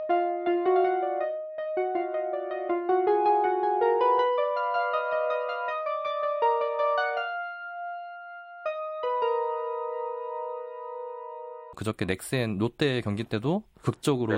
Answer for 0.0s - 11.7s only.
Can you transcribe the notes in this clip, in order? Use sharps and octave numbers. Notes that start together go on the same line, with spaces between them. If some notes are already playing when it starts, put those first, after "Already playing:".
Already playing: D#5
F4 F5
F4 F5
F#4 F#5
F5
F#4 F#5
D5
D#5
D#5
F#4 F#5
F4 F5
D#5
D5
D#5
F4 F5
F#4 F#5
G#4 G#5
G#4 G#5
F#4 F#5
G#4 G#5
A#4 A#5
B4 B5
B4 B5
D5 D6
F5 F6
F5 F6
D#5 D#6
D#5 D#6
D#5 D#6
F5 F6
D#5 D#6
D5 D6
D5 D6
D5 D6
A#4 A#5
D5 D6
D5 D6
F#5 F#6
F5 F6
D#5 D#6
B4 B5
A#4 A#5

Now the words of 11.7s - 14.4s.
그저께 넥센 롯데 경기 때도 극적으로 네.